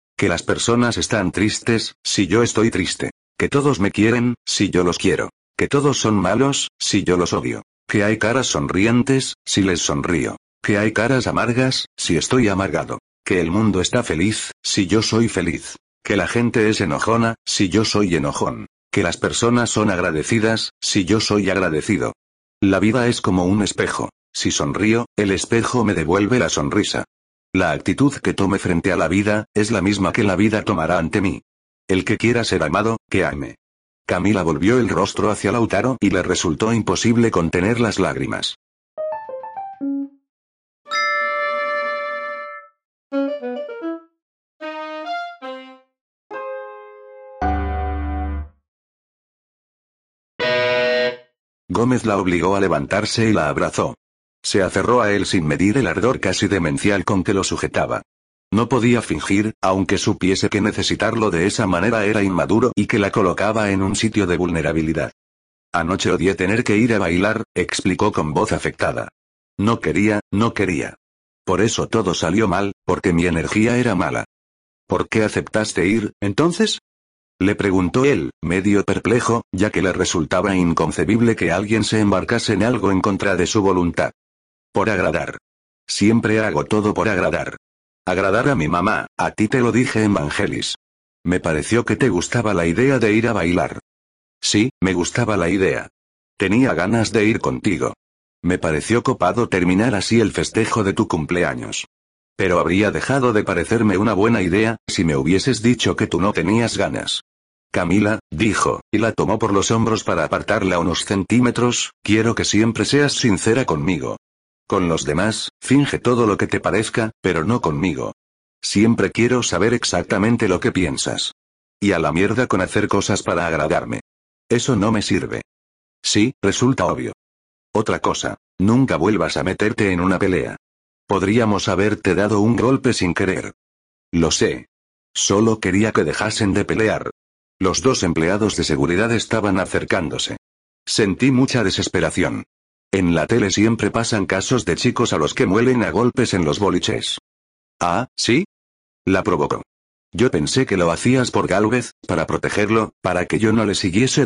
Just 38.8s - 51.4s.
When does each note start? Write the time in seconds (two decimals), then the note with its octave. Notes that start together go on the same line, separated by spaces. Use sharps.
38.98 D#5
39.12 A5
39.29 C5
39.43 A5
39.57 G5
39.81 C#4
40.91 D5 E6 A6 C7
43.13 C#4
43.28 D5
43.42 B3
43.56 D5
43.69 A#4
43.82 E4
44.61 D#4
45.05 F5
45.42 C4
46.31 G#4 C5
47.42 D2 G2 G4 F#5
50.40 B4 D#5